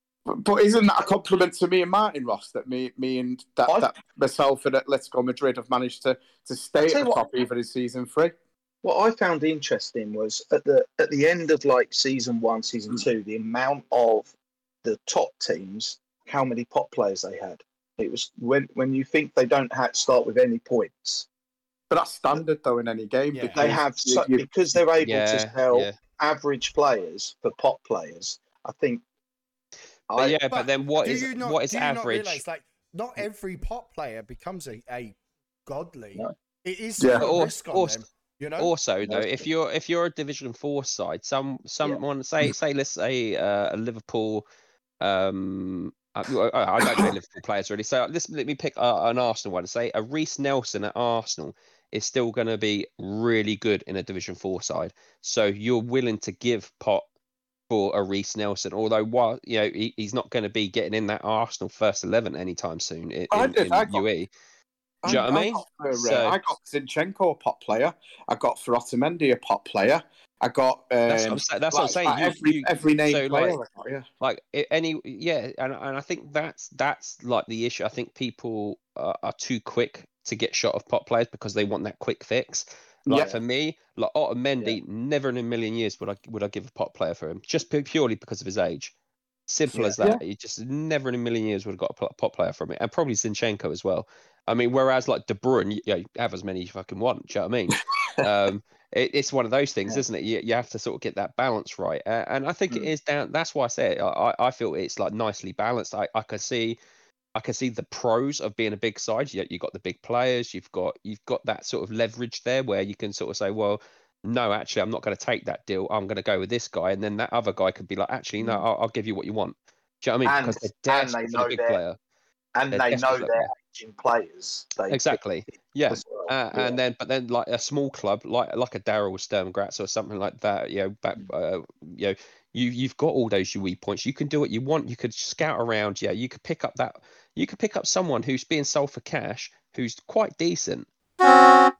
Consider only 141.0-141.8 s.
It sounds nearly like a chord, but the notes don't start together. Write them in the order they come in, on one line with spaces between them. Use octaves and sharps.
F#4 C#4 C4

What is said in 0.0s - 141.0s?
But, but isn't that a compliment to me and Martin Ross that me, me and that, I- that myself and Atletico Madrid have managed to, to stay at the what- top even in season three? What I found interesting was at the at the end of like season one, season Mm. two, the amount of the top teams, how many pot players they had. It was when when you think they don't have, start with any points, But that's standard though in any game. Yeah. because they have you- so, you- because they're able to yeah, sell yeah. average players for pot players. I think. But I, yeah, but, But then what do is you not, what is do not average? realize, like, not every pot player becomes a, a godly. No. It is Yeah. a Or- risk on or- them. You know, Also, though, if you're if you're a Division Four side, some someone say say let's say uh, a Liverpool. Um, I, I I don't know Liverpool players really. So let's let me pick uh, an Arsenal one. Say a Reiss Nelson at Arsenal is still going to be really good in a Division Four side. So you're willing to give pot for a Reiss Nelson, although while you know he, he's not going to be getting in that Arsenal first eleven anytime soon in, I in, did, in UE. Do you know what I mean? got, for, uh, I got Zinchenko a pot player. I got for Otamendi a pot player. I got. Um, That's what I'm, sa- that's what I'm saying. like You- every you- every name so, player. like- got, yeah. like any yeah and, and i think that's that's like the issue i think people are, are too quick to get shot of pot players because they want that quick fix like Yeah. for me like Otamendi, never in a million years would i would i give a pot player for him just pu- purely because of his age simple Yeah. as that You just never in a million years would have got a pot player from it and probably zinchenko as well i mean whereas like de bruyne you, know, have as many as you fucking want do you know what i mean um, it, it's one of those things, Yeah. isn't it? You, you have to sort of get that balance right, uh, and I think it Mm. is down. That's why I say it. I, I feel it's like nicely balanced. I, I can see, I can see the pros of being a big side. You you got the big players. You've got you've got that sort of leverage there where you can sort of say, well, no, actually, I'm not going to take that deal. I'm going to go with this guy, and then that other guy could be like, actually, no, I'll, I'll give you what you want. Do you know what I mean? And- because they're and they know big they're- player. and They're they know their aging players. They Exactly. Yeah. well. Uh, Yeah. And then, but then, like a small club, like like a Daryl Sturm Graz or something like that, you know, back, uh, you know, you you've got all those UE points. You can do what you want. You could scout around. Yeah, you could pick up that. You could pick up someone who's being sold for cash, who's quite decent.